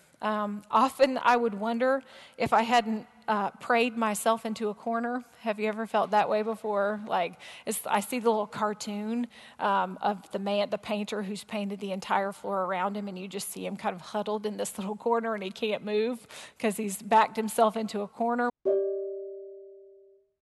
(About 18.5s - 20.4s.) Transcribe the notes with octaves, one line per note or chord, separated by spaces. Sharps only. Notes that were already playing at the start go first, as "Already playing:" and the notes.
G4 D5 D#5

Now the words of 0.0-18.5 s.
Um, often I would wonder if I hadn't uh, prayed myself into a corner. Have you ever felt that way before? Like I see the little cartoon um, of the man, the painter, who's painted the entire floor around him, and you just see him kind of huddled in this little corner, and he can't move because he's backed himself into a corner.